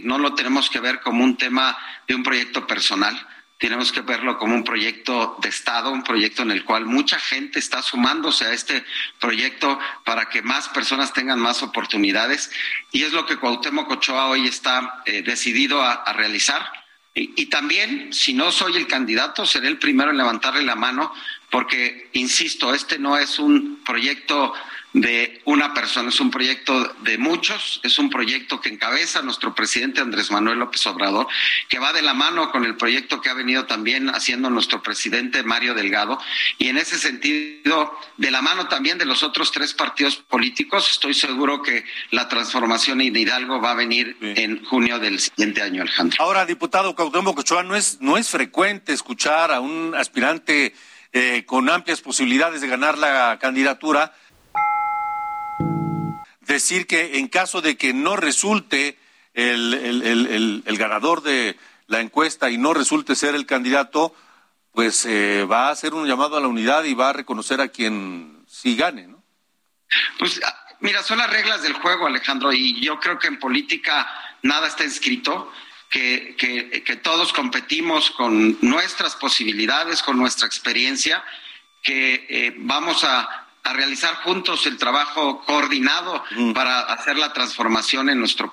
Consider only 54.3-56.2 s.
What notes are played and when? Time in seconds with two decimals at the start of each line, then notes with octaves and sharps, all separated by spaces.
54.55 G#5 E6 C7
55.60 A1 D3 E3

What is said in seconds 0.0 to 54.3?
no lo tenemos que ver como un tema de un proyecto personal, tenemos que verlo como un proyecto de Estado, un proyecto en el cual mucha gente está sumándose a este proyecto para que más personas tengan más oportunidades y es lo que Cuauhtémoc Ochoa hoy está eh, decidido a, a realizar. Y, y, también, si no soy el candidato, seré el primero en levantarle la mano porque, insisto, este no es un proyecto de una persona, es un proyecto de muchos, es un proyecto que encabeza nuestro presidente Andrés Manuel López Obrador, que va de la mano con el proyecto que ha venido también haciendo nuestro presidente Mario Delgado, y en ese sentido, de la mano también de los otros tres partidos políticos, estoy seguro que la transformación en Hidalgo va a venir en junio del siguiente año, Alejandro. Ahora, diputado Cuauhtémoc Ochoa, no es, no es frecuente escuchar a un aspirante eh, con amplias posibilidades de ganar la candidatura,